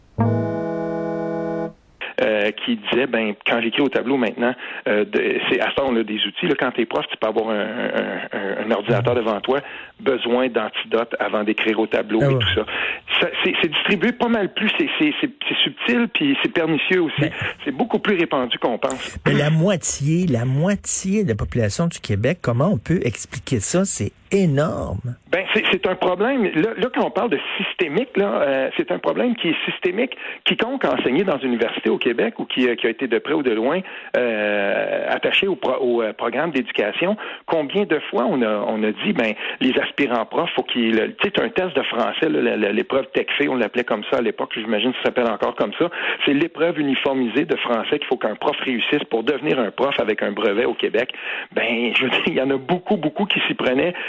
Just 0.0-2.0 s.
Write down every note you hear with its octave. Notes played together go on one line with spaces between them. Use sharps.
A2 E3 G#3 A#3